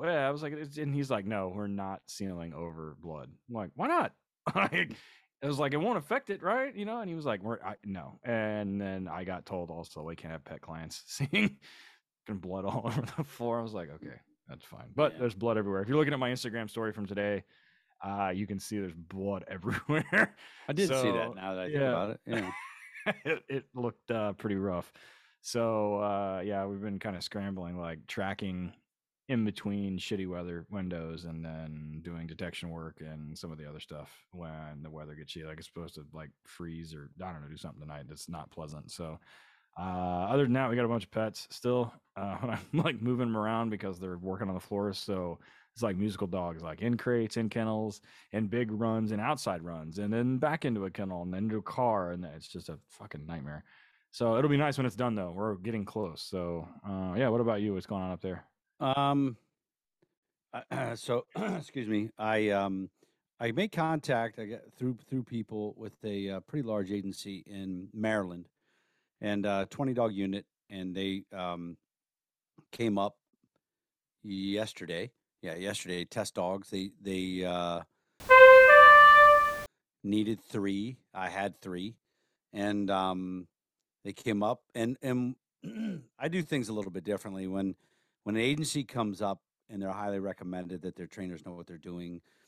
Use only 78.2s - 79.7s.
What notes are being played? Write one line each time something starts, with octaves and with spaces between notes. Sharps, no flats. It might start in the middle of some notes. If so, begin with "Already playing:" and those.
C5
D5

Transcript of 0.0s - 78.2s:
Yeah, I was like, and he's like, no, we're not sealing over blood. I'm like, why not? it was like it won't affect it, right? You know, and he was like, "We're I, no." And then I got told also we can't have pet clients seeing blood all over the floor. I was like, "Okay, that's fine." But yeah. there's blood everywhere. If you're looking at my Instagram story from today, uh, you can see there's blood everywhere. I did so, see that. Now that I think about it, yeah, it, it, looked uh, pretty rough. So uh, yeah, we've been kind of scrambling, like tracking in between shitty weather windows and then doing detection work and some of the other stuff when the weather gets shitty. Like it's supposed to like freeze or I don't know, do something tonight that's not pleasant. So uh, other than that, we got a bunch of pets still. Uh, I'm like moving them around because they're working on the floors. So it's like musical dogs, like in crates, in kennels, and big runs and outside runs, and then back into a kennel and then into a car, and it's just a fucking nightmare. So it'll be nice when it's done, though. We're getting close. So uh, yeah, what about you? What's going on up there? Um, uh, so excuse me. I um, I made contact. I get through through people with a uh, pretty large agency in Maryland, and uh, twenty dog unit, and they um, came up yesterday. Yeah, yesterday. Test dogs. They they uh,